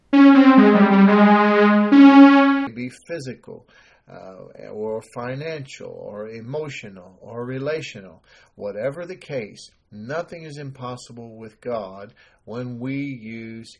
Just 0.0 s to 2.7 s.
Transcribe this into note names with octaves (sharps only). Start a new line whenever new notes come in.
C#4
C4
G#3
G3
G3
G#3
C#4